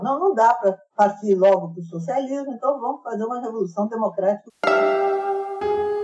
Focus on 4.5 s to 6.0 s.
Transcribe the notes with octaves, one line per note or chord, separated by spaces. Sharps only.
G4 E5 F5
G#4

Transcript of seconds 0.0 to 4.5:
Não, não dá para partir logo para o socialismo, então vamos fazer uma revolução democrática